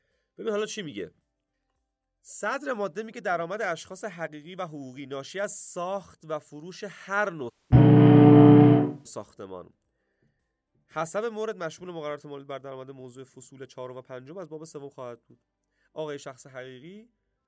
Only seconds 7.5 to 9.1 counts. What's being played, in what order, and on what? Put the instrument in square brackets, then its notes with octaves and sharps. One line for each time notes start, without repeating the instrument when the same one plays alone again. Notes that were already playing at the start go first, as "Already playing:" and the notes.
[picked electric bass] B2 D#3 F#3 [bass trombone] D3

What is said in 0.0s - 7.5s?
ببین حالا چی میگه؟ صدر ماده میگه درآمد اشخاص حقیقی و حقوقی ناشی از ساخت و فروش هر نوع